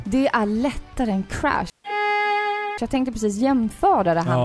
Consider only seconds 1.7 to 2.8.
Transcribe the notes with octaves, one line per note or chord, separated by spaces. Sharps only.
G#4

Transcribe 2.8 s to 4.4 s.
Jag tänkte precis jämföra det här Ja.